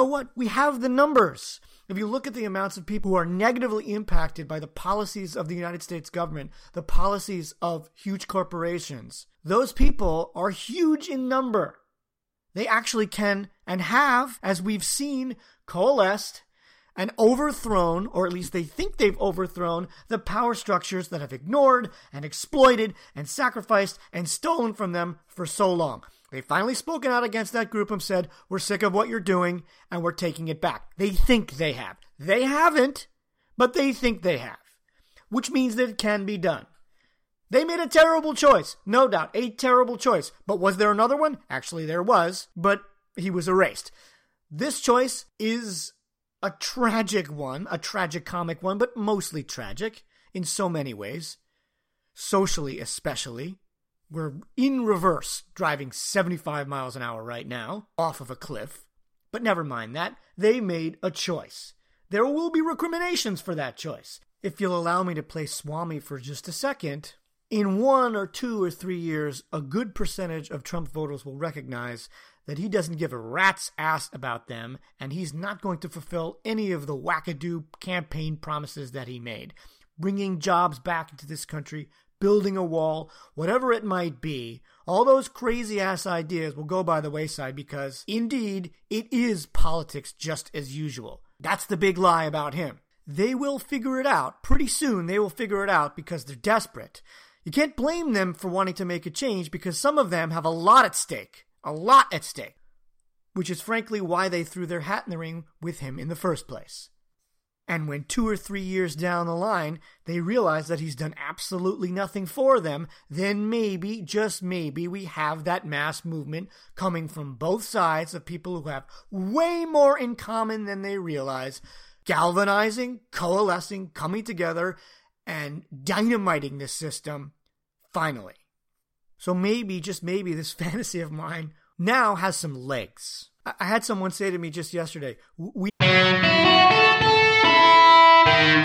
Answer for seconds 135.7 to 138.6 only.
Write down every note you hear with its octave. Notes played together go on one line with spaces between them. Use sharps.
F#3
E4
F#4
A4
A4
E4
D#3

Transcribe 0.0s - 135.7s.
what? We have the numbers. If you look at the amounts of people who are negatively impacted by the policies of the United States government, the policies of huge corporations, those people are huge in number. They actually can and have, as we've seen, coalesced and overthrown, or at least they think they've overthrown, the power structures that have ignored and exploited and sacrificed and stolen from them for so long. They've finally spoken out against that group and said, we're sick of what you're doing and we're taking it back. They think they have. They haven't, but they think they have, which means that it can be done. They made a terrible choice, no doubt, a terrible choice. But was there another one? Actually, there was, but he was erased. This choice is a tragic one, a tragic comic one, but mostly tragic in so many ways. Socially, especially. We're in reverse, driving 75 miles an hour right now, off of a cliff. But never mind that. They made a choice. There will be recriminations for that choice. If you'll allow me to play Swami for just a second, in one or two or three years, a good percentage of Trump voters will recognize that he doesn't give a rat's ass about them, and he's not going to fulfill any of the wackadoo campaign promises that he made. Bringing jobs back into this country, building a wall, whatever it might be, all those crazy ass ideas will go by the wayside because, indeed, it is politics just as usual. That's the big lie about him. They will figure it out. Pretty soon they will figure it out because they're desperate. You can't blame them for wanting to make a change because some of them have a lot at stake. A lot at stake. Which is frankly why they threw their hat in the ring with him in the first place. And when two or three years down the line, they realize that he's done absolutely nothing for them, then maybe, just maybe, we have that mass movement coming from both sides of people who have way more in common than they realize, galvanizing, coalescing, coming together, and dynamiting this system finally. So maybe, just maybe, this fantasy of mine now has some legs. I had someone say to me just yesterday, we